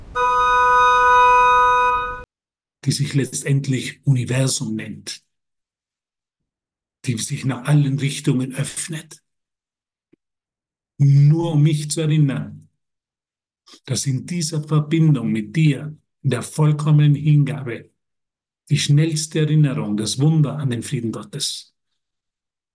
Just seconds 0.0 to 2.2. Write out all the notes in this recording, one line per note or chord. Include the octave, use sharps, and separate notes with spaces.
B4 D#6